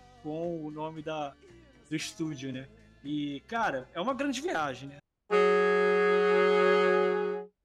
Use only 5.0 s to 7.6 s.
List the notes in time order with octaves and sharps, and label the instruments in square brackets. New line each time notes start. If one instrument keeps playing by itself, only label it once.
[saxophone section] F#3 G#4